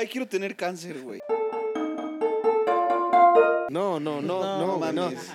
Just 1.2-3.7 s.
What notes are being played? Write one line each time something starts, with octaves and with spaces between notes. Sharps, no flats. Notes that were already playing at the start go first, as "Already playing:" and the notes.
Already playing: D5
A4
A4
D#4
D#4
A4
A4
F4 D5
F4 D5
F4 F5
A#4 D#5